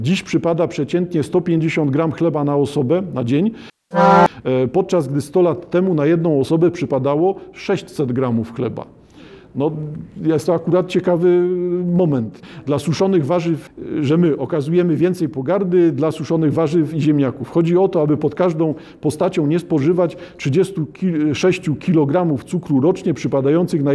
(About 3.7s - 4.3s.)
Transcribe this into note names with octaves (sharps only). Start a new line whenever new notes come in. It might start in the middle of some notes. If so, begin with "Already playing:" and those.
F3 G3